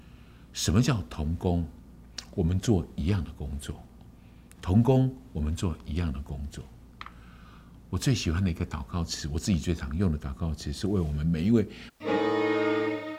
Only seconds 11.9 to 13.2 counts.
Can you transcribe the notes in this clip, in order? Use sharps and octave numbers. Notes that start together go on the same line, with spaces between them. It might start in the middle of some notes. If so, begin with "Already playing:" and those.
A2 D#4 A#4 C5 G#5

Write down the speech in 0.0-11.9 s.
什么叫同工？我们做一样的工作，同工，我们做一样的工作。我最喜欢的一个祷告词，我自己最常用的祷告词，是为我们每一位